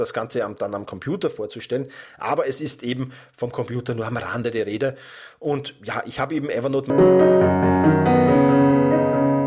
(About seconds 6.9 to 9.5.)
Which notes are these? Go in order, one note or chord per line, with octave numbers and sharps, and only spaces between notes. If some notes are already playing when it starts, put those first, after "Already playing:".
Already playing: C#3 D#4 B4
F#3
D#4
F#2
F#2
D#3
B3
C#3
C#3
B3
D#4
C#3